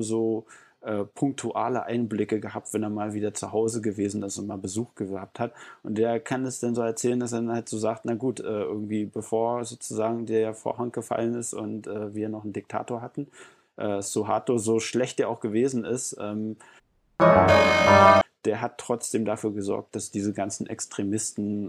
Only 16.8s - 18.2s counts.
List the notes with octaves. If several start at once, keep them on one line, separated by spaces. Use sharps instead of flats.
E3 F3 G#3 E4 C#5 D#5
F#2 A3
G#3 D#4 C#5 D5 F#5
G2 G3 B4 A#5
E5 G5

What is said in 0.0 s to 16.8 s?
so äh, punktuale Einblicke gehabt, wenn er mal wieder zu Hause gewesen ist und mal Besuch gehabt hat. Und der kann es dann so erzählen, dass er dann halt so sagt, na gut, äh, irgendwie bevor sozusagen der Vorhang gefallen ist und äh, wir noch einen Diktator hatten, äh, Suharto, so schlecht er auch gewesen ist, ähm,